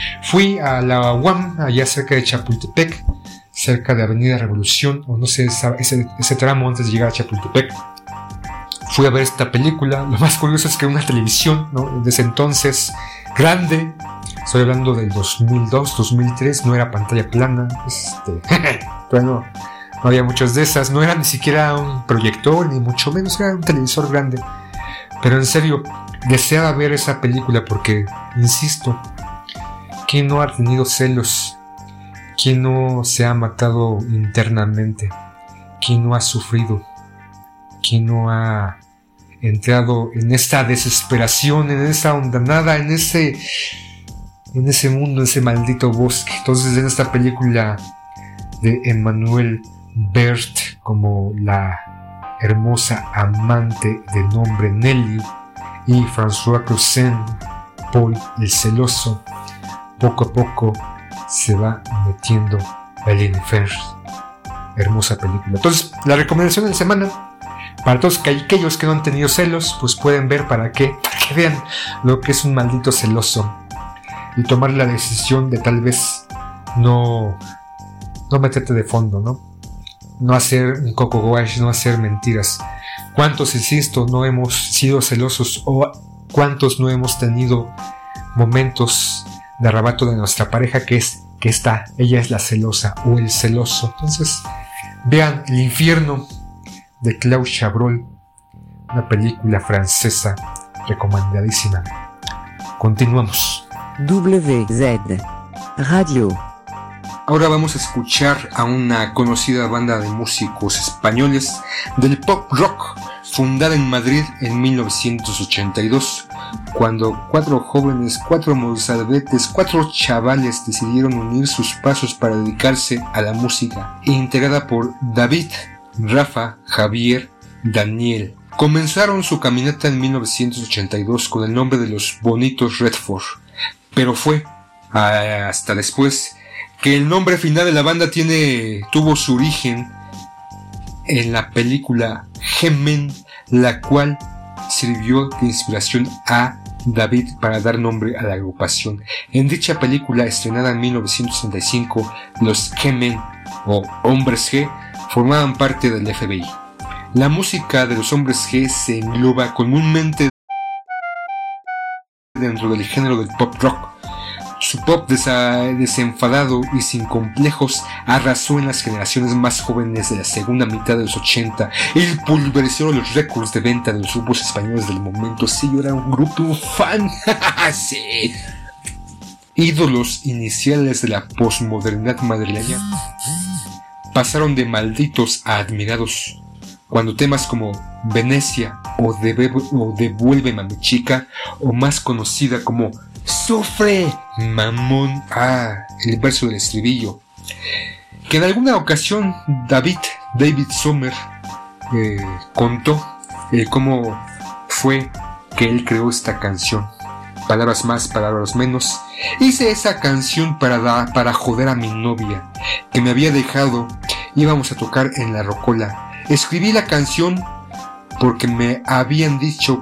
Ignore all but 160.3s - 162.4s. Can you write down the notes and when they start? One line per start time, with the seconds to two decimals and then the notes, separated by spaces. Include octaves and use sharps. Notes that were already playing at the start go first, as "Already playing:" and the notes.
160.50 G5
160.89 F#5
161.02 F5
161.15 F5
161.28 G5
161.68 F#5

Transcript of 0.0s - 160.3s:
Fui a la UAM, allá cerca de Chapultepec cerca de Avenida Revolución, o no sé, ese, tramo antes de llegar a Chapultepec. Fui a ver esta película. Lo más curioso es que una televisión, ¿no? Desde entonces, grande, estoy hablando del 2002, 2003, no era pantalla plana, este, bueno, no había muchas de esas, no era ni siquiera un proyector, ni mucho menos, era un televisor grande. Pero en serio, deseaba ver esa película porque, insisto, que no ha tenido celos ¿Quién no se ha matado internamente? ¿Quién no ha sufrido? ¿Quién no ha entrado en esta desesperación, en esa hondanada, en ese, en ese mundo, ese maldito bosque? Entonces, en esta película de Emmanuel Bert como la hermosa amante de nombre Nelly y François Cluzin, Paul el celoso, poco a poco se va metiendo el infierno. Hermosa película. Entonces, la recomendación de la semana, para todos aquellos que no han tenido celos, pues pueden ver para qué, que vean lo que es un maldito celoso y tomar la decisión de tal vez no, no meterte de fondo, ¿no? No hacer un coco wash, no hacer mentiras. ¿Cuántos, insisto, no hemos sido celosos o cuántos no hemos tenido momentos de arrebato de nuestra pareja que es que está, ella es la celosa o el celoso? Entonces, vean El infierno de Klaus Chabrol, una película francesa recomendadísima. Continuamos. WZ Radio. Ahora vamos a escuchar a una conocida banda de músicos españoles del pop rock, fundada en Madrid en 1982, cuando cuatro jóvenes, cuatro mozalbetes, cuatro chavales decidieron unir sus pasos para dedicarse a la música, integrada por David, Rafa, Javier, Daniel. Comenzaron su caminata en 1982 con el nombre de los Bonitos Redford pero fue ah, hasta después que el nombre final de la banda tiene, tuvo su origen en la película Gemen, la cual sirvió de inspiración a David para dar nombre a la agrupación. En dicha película estrenada en 1965, los Gemen o Hombres G formaban parte del FBI. La música de los Hombres G se engloba comúnmente